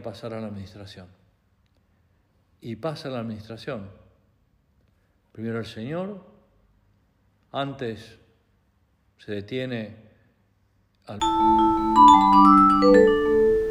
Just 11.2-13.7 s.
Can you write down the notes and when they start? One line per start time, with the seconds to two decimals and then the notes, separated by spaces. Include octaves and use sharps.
11.21 E4 A5
11.40 A3
11.59 E4
11.77 A3
11.96 D4 B5
12.08 A5
12.14 G3
12.21 B5
12.33 D4 D6
12.45 E6
12.52 G3
12.58 E6
12.70 D4 D6
12.82 B4
12.88 A3
12.94 A4
13.07 D4
13.25 A3
13.44 E4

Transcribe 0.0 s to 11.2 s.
pasar a la administración. Y pasa a la administración. Primero el Señor, antes se detiene al